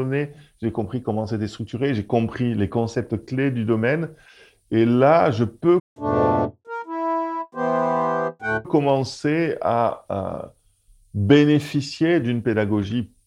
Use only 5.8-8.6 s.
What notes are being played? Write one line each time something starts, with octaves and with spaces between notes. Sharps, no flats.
F2 G#2 B2 A3 D4
A#4
E4
E3 B3 G4 C5
D2 A2 A3 F#5 G5